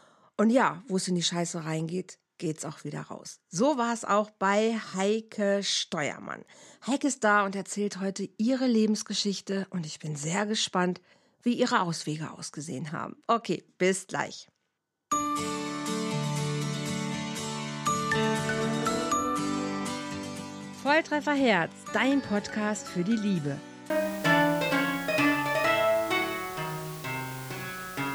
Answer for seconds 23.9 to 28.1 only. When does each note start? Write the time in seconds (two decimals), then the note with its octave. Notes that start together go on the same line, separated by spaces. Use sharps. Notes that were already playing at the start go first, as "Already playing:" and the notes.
Already playing: G3 D#4 D#5
24.24 E3 D4 D5
24.61 C5
24.71 F3 C#4 C#5
25.08 D#5
25.18 C#3 D4 D5
25.46 D5
25.55 D#5
25.64 A2 E4 E5
26.10 F#3 F#4 F#5
26.57 D#3
27.04 C3
27.50 F#3
27.97 C#3